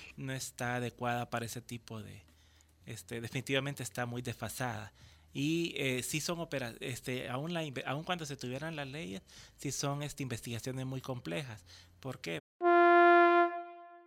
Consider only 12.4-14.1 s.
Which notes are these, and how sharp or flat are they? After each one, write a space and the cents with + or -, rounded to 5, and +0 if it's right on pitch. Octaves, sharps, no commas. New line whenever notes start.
F4 -15